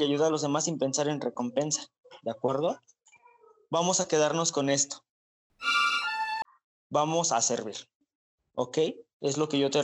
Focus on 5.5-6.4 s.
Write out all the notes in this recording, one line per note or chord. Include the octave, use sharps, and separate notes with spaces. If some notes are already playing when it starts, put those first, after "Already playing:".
D6 E6 F6
A5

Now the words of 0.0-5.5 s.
y ayuda a los demás sin pensar en recompensa, ¿de acuerdo? Vamos a quedarnos con esto.